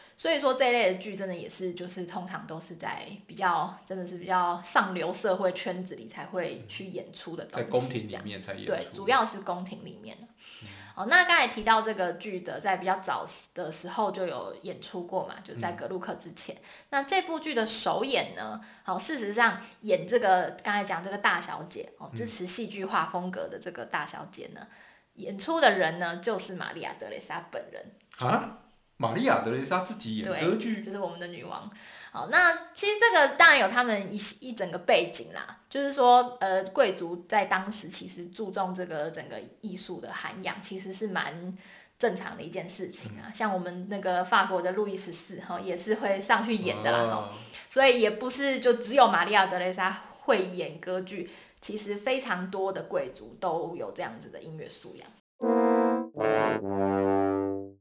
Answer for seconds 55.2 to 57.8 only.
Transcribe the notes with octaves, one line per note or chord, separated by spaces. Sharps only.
A#3 B3 E4 A#4 C5
G#1 A2 D3
G2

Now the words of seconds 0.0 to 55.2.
所以说这一类的剧真的也是，就是通常都是在比较真的是比较上流社会圈子里才会去演出的东西，在宫廷里面才演出。对，主要是宫廷里面的。哦，那刚才提到这个剧的，在比较早的时候就有演出过嘛，就在格鲁克之前。那这部剧的首演呢，好，事实上演这个刚才讲这个大小姐哦，支持戏剧化风格的这个大小姐呢，演出的人呢就是玛利亚德蕾莎本人啊。玛利亚德蕾莎自己演歌剧，就是我们的女王。好，那其实这个当然有他们一一整个背景啦，就是说，呃，贵族在当时其实注重这个整个艺术的涵养，其实是蛮正常的一件事情啊。像我们那个法国的路易十四哈，也是会上去演的啦哈，所以也不是就只有玛利亚德蕾莎会演歌剧，其实非常多的贵族都有这样子的音乐素养。